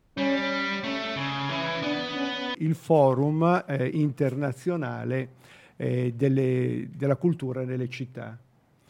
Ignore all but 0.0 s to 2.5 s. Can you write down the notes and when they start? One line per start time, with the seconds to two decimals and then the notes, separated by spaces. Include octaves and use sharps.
0.17 G3 C#4
0.84 A3 C#4
1.16 C#3 C#4
1.49 E3 C#4
1.83 B3 D4
2.15 C#4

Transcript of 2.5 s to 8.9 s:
il forum eh, internazionale eh, delle- della cultura nelle città.